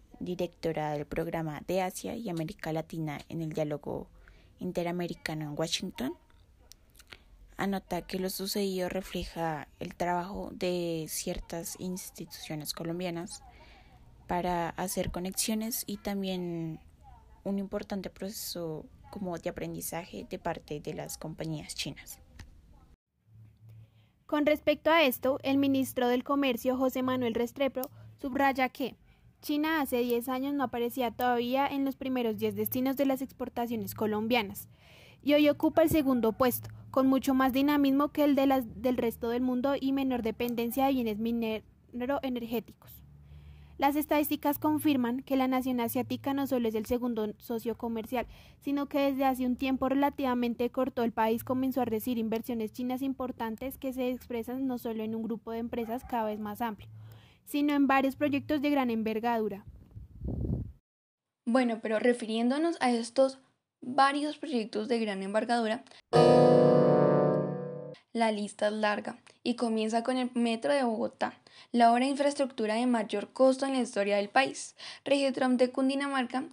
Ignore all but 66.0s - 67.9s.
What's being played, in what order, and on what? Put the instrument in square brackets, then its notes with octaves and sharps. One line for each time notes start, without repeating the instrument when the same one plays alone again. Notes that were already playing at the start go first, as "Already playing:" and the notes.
[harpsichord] A#2 D#3 B3 [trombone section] D3 F#3 [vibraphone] B4 C5 D#5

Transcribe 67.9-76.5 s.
la lista es larga y comienza con el Metro de Bogotá, la obra de infraestructura de mayor costo en la historia del país, Regiotram de Cundinamarca